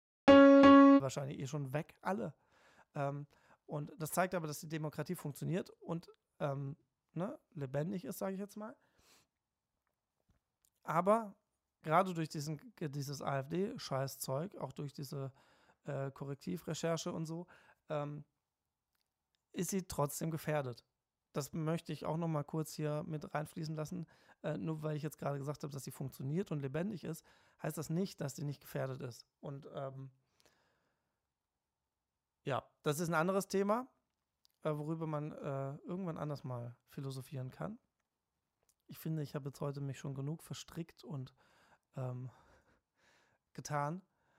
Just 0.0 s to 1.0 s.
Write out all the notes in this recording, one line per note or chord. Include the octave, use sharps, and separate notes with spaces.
C#4
C#4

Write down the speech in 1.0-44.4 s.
wahrscheinlich eh schon weg, alle. Ähm, und das zeigt aber, dass die Demokratie funktioniert und ähm, ne, lebendig ist, sage ich jetzt mal. Aber gerade durch diesen, dieses AfD-Scheißzeug, auch durch diese äh, Korrektivrecherche und so, ähm, ist sie trotzdem gefährdet. das möchte ich auch noch mal kurz hier mit reinfließen lassen. Äh, nur weil ich jetzt gerade gesagt habe, dass sie funktioniert und lebendig ist, heißt das nicht, dass sie nicht gefährdet ist. Und ähm, ja, das ist ein anderes Thema, äh, worüber man äh, irgendwann anders mal philosophieren kann. Ich finde, ich habe jetzt heute mich schon genug verstrickt und ähm, getan